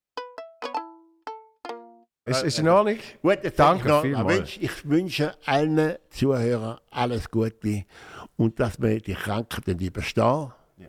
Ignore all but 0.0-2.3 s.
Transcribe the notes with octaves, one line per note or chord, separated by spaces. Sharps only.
B4
E5
B3 B4 C#5
E4 A5
A4
A#3 F4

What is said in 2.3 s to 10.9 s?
Ist, ist in Ordnung? Gut, Danke noch, vielmals. ich, wünsch, ich wünsche allen Zuhörern alles Gute und dass wir die Krankheiten überstehen.